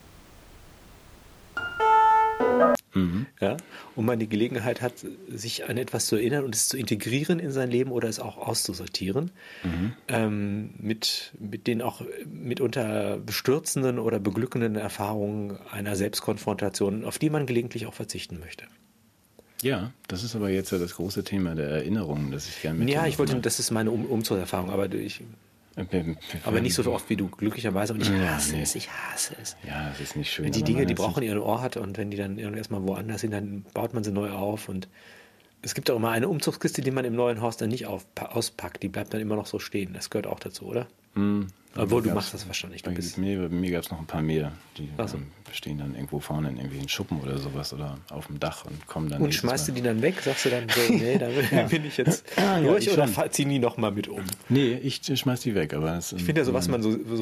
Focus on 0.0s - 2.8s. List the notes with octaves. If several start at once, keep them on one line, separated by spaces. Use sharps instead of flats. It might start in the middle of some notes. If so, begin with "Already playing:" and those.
F6
A4
D#2 B3
C#4 D5 E5 D#6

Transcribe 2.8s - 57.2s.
Mhm. Ja, und man die Gelegenheit hat, sich an etwas zu erinnern und es zu integrieren in sein Leben oder es auch auszusortieren. Mhm. Ähm, mit, mit den auch mitunter bestürzenden oder beglückenden Erfahrungen einer Selbstkonfrontation, auf die man gelegentlich auch verzichten möchte. Ja, das ist aber jetzt ja das große Thema der Erinnerungen, das ich gerne mit ja, ich wollte, das ist meine um Umzugserfahrung, aber ich, aber nicht so oft wie du, glücklicherweise, aber ich Ja, hasse nee. es, ich hasse es. Ja, das ist nicht schön. Wenn die Dinge, die brauchen ihren Ort und wenn die dann erstmal woanders sind, dann baut man sie neu auf und es gibt auch immer eine Umzugskiste, die man im neuen Haus dann nicht auf, auspackt, die bleibt dann immer noch so stehen. Das gehört auch dazu, oder? Hm, Obwohl, du machst das wahrscheinlich. Du Bei bist, mir, bei mir gab es noch ein paar mehr. Die so. ähm, stehen dann irgendwo vorne in irgendwie in Schuppen oder sowas oder auf dem Dach und kommen dann. und schmeißt du die dann weg? Sagst du dann so, nee, da bin ich jetzt Ja, durch ich oder schon. ziehen die nochmal mit um? Nee, ich schmeiß die weg, aber das, Ich finde ja, so was man so, so